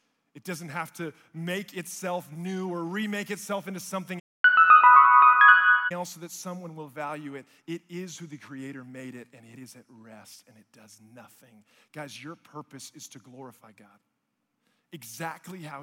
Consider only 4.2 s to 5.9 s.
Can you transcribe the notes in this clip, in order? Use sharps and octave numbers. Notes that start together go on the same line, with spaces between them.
F#6
E6
D#6
B5
C#6
D#6
G#6
F#6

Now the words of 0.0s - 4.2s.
It doesn't have to make itself new or remake itself into something